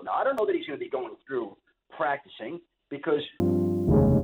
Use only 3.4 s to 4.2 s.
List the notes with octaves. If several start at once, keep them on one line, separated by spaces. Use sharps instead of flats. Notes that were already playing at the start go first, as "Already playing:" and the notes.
Already playing: G2 F3 C4 F4
F1 D#2 C#3 G#3 C#4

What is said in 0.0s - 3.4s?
Now, I don't know that he's going to be going through practicing because